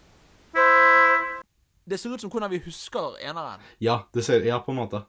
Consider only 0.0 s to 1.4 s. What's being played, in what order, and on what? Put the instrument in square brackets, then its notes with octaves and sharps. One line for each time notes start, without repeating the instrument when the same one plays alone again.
[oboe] E4 [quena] C5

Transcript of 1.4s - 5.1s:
det ser ut som hvordan vi husker eneren. Ja, det ser, ja, på en måte.